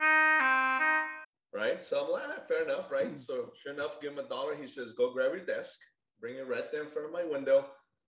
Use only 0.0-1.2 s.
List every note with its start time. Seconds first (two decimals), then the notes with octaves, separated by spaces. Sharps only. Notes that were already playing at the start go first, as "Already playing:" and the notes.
0.01 D#4
0.41 C4
0.79 D#4